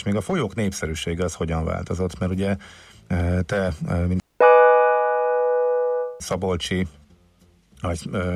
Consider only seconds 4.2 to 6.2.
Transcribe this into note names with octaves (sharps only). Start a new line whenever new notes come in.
B4 D#5 G#5 D6 F#6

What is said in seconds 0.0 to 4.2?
még a folyók népszerűsége az hogyan változott? Mert ugye te, mint